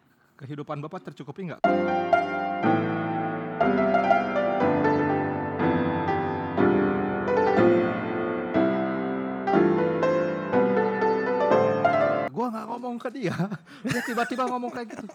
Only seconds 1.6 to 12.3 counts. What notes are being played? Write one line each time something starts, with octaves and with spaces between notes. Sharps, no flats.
G2 F3 C4 F5
G5
F5
B1 A2 E3 G5
E2 C3 G3 F5
E5
F5
G5
F5
D5
G1 F2 D3 A3 D4 B4
A4
A4
G4
G1 F2 E3 B3
G4
E1 D2 C3 G3 F4
B4
A4
G4
B1 A2 F3 C4 F4
C2 C3 G3 E4
G4
G2 E3 A3 F4
B4
C5
C2 B2 G3 B3 B4
A4
A4
B4
D5
A1 G2 D3 A3 C5
F5
E5
D5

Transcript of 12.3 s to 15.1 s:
Gua nggak ngomong ke dia. Dia tiba-tiba ngomong kayak gitu.